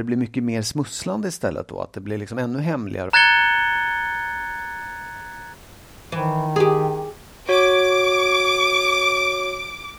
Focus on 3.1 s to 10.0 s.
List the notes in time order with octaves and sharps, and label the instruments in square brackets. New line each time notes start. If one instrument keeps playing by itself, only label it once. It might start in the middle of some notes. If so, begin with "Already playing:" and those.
[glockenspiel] A#5 F#6 G#6 A6 C#7 G7
[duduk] D#3 [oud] E3
[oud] G4 G#4
[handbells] F#4 C#5 [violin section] D6